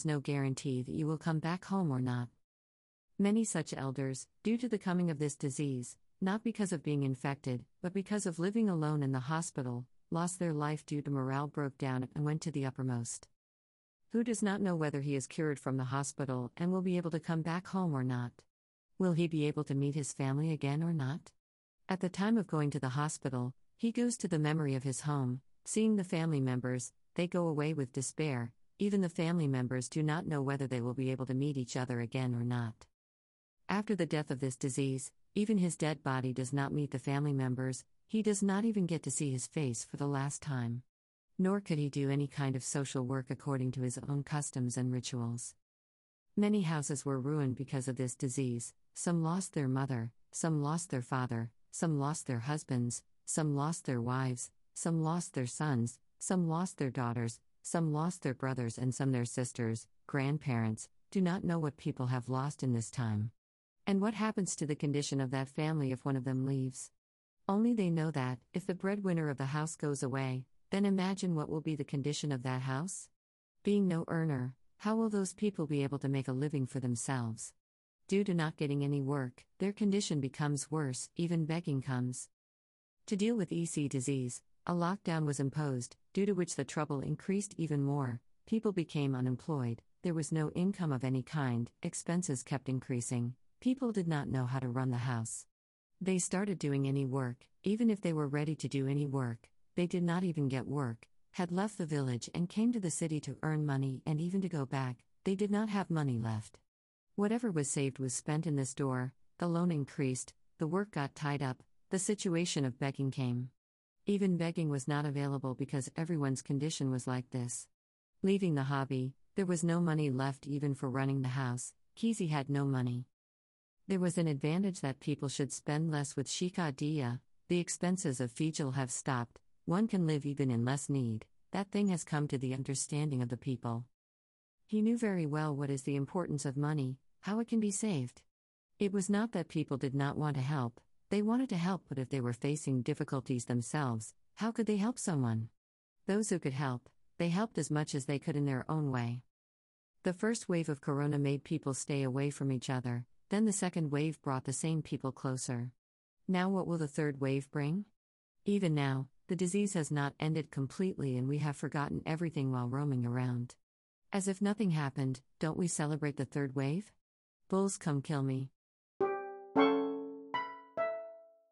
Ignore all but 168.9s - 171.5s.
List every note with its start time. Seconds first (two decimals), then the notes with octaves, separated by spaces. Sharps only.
169.01 G4
169.56 C#4 A4 F5 G5 C6 C#6
170.34 B5
170.77 E5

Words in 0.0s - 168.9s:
no guarantee that you will come back home or not. Many such elders, due to the coming of this disease, not because of being infected, but because of living alone in the hospital, lost their life due to morale broke down and went to the uppermost. Who does not know whether he is cured from the hospital and will be able to come back home or not? Will he be able to meet his family again or not? At the time of going to the hospital, he goes to the memory of his home, seeing the family members, they go away with despair, even the family members do not know whether they will be able to meet each other again or not. After the death of this disease, even his dead body does not meet the family members, he does not even get to see his face for the last time. Nor could he do any kind of social work according to his own customs and rituals. Many houses were ruined because of this disease, some lost their mother, some lost their father, some lost their husbands, some lost their wives, some lost their sons, some lost their daughters, some lost their brothers, and some their sisters, grandparents, do not know what people have lost in this time. And what happens to the condition of that family if one of them leaves? Only they know that, if the breadwinner of the house goes away, then imagine what will be the condition of that house? Being no earner, how will those people be able to make a living for themselves? Due to not getting any work, their condition becomes worse, even begging comes. To deal with EC disease, a lockdown was imposed, due to which the trouble increased even more, people became unemployed, there was no income of any kind, expenses kept increasing, people did not know how to run the house. They started doing any work, even if they were ready to do any work, they did not even get work, had left the village and came to the city to earn money and even to go back, they did not have money left. Whatever was saved was spent in this door, the loan increased, the work got tied up, the situation of begging came. Even begging was not available because everyone's condition was like this. Leaving the hobby, there was no money left even for running the house, Kizi had no money. There was an advantage that people should spend less with Shika Dia, the expenses of Fijil have stopped, one can live even in less need, that thing has come to the understanding of the people. He knew very well what is the importance of money, how it can be saved. It was not that people did not want to help, they wanted to help, but if they were facing difficulties themselves, how could they help someone? Those who could help, they helped as much as they could in their own way. The first wave of corona made people stay away from each other, then the second wave brought the same people closer. Now, what will the third wave bring? Even now, The disease has not ended completely and we have forgotten everything while roaming around. As if nothing happened, don't we celebrate the third wave? Bulls come kill me.